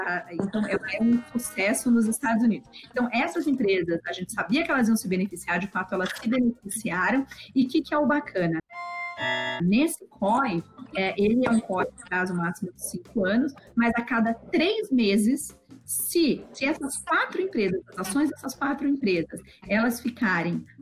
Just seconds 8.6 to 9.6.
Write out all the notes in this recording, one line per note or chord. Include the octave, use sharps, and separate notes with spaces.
F5 C6
B2 D4 E5 A#5 G#6 A6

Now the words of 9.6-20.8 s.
Nesse COI, é, ele é um COI de prazo máximo de cinco anos, mas a cada três meses, se, se essas quatro empresas, as ações dessas quatro empresas, elas ficarem